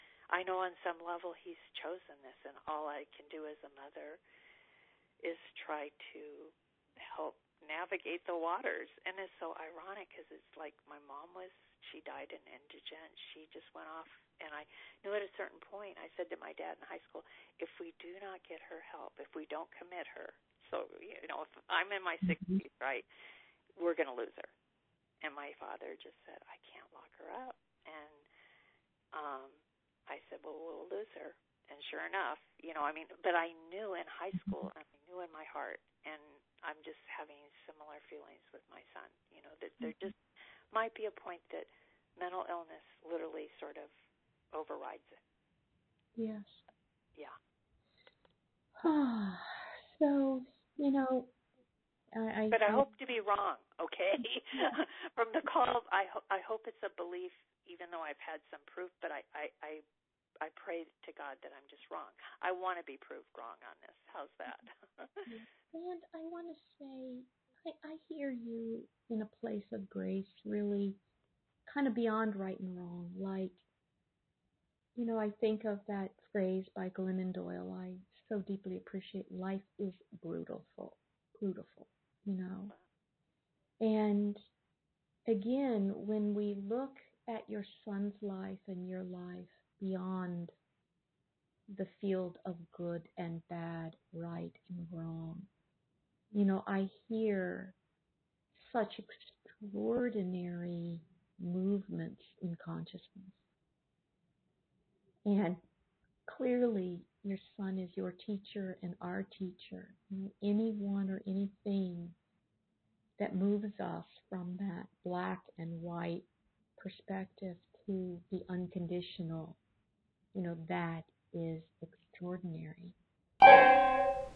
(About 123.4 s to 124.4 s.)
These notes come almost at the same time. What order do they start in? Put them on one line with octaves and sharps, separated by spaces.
G5 C#5 C5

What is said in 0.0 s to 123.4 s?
I know on some level He's chosen this, and all I can do as a mother is try to help navigate the waters. And it's so ironic because it's like my mom was. She died in indigent. She just went off, and I knew at a certain point. I said to my dad in high school, if we do not get her help, if we don't commit her, so you know, if I'm in my 60s, right, we're going to lose her. And my father just said, I can't lock her up. And um I said, Well, we'll lose her. And sure enough, you know, I mean, but I knew in high mm-hmm. school, I knew in my heart, and I'm just having similar feelings with my son, you know, that there mm-hmm. just might be a point that mental illness literally sort of overrides it. Yes. Yeah. so, you know, I, I But I hope to be wrong, okay? From the call, I ho- I hope it's a belief, even though I've had some proof. But I I I, I pray to God that I'm just wrong. I want to be proved wrong on this. How's that? And I want to say, I, I hear you in a place of grace, really kind of beyond right and wrong. Like, you know, I think of that phrase by Glennon Doyle. I so deeply appreciate life is brutal, beautiful, you know. And again, when we look at your son's life and your life beyond the field of good and bad, right and wrong, you know, I hear such extraordinary movements in consciousness. And clearly, your son is your teacher and our teacher. Anyone or anything that moves us from that black and white perspective to the unconditional, you know, that is extraordinary.